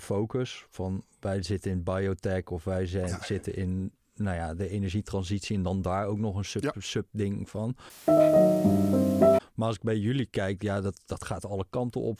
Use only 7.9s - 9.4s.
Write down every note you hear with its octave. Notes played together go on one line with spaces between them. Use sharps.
D#3 E5
D#5
F#3 D#5
G2
C4
G3 E5